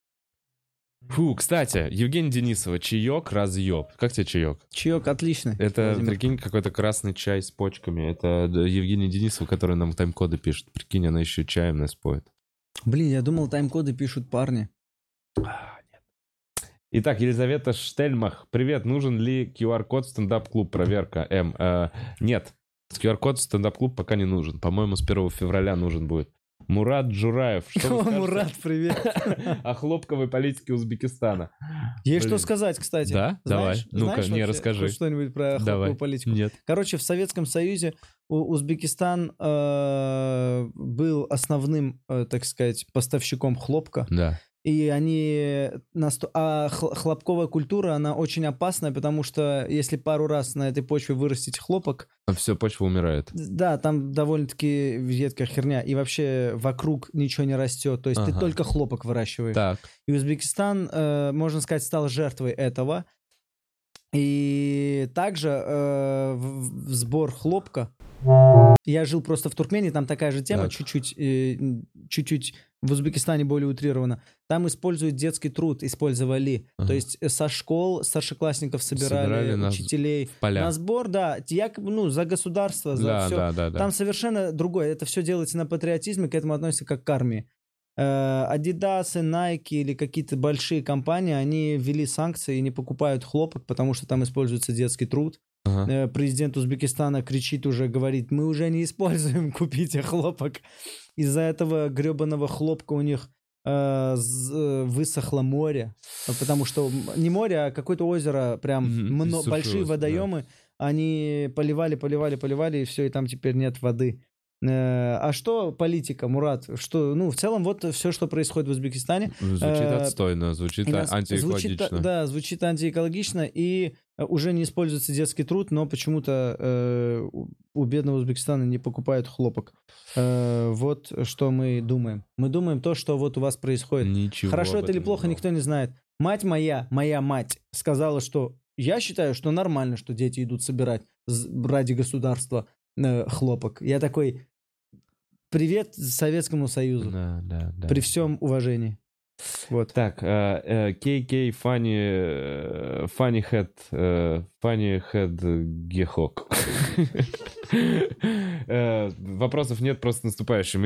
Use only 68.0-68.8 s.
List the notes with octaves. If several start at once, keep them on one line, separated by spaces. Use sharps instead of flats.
C3
A#2